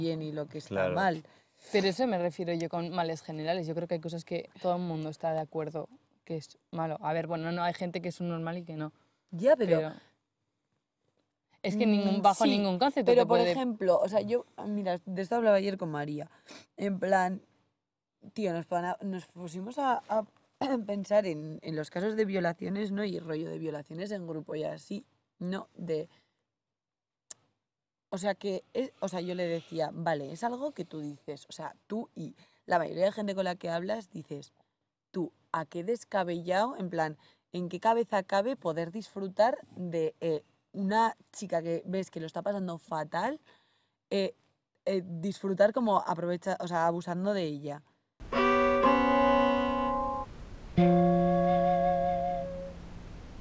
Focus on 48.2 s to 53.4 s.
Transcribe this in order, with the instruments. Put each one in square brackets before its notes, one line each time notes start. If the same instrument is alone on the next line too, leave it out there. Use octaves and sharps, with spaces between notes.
[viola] B3 G4 [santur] C#5
[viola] B3 [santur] C#4 C5
[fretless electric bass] F3 [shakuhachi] C#5 [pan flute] F5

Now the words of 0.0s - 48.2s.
bien y lo que está Claro. mal. Pero eso me refiero yo con males generales. Yo creo que hay cosas que todo el mundo está de acuerdo que es malo. A ver, bueno, no hay gente que es un normal y que no. Ya, pero... Pero, es que ningún, Mm, bajo sí, ningún concepto Pero, te por ejemplo, o sea, yo, mira, de esto hablaba ayer con María. En plan, tío, nos, nos pusimos a, a pensar en, en los casos de violaciones, ¿no? Y rollo de violaciones en grupo y así, ¿no? De... O sea, que, es, o sea, yo le decía, vale, es algo que tú dices, o sea, tú y la mayoría de gente con la que hablas dices, tú, ¿a qué descabellado? En plan, ¿en qué cabeza cabe poder disfrutar de eh, una chica que ves que lo está pasando fatal, eh, eh, disfrutar como aprovecha, o sea, abusando de ella?